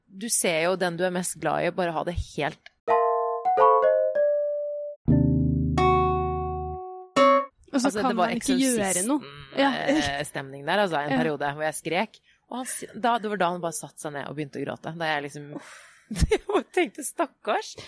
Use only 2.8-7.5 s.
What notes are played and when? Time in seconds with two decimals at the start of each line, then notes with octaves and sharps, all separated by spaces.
2.88 A#4 E5 F5 A5 C6
3.45 F#5
3.57 A4 C5 F5 A5 B5 C#6
3.83 C5 D#5
4.15 D5
5.08 D#2 C3 D4
5.78 F#4
7.16 C4 C#5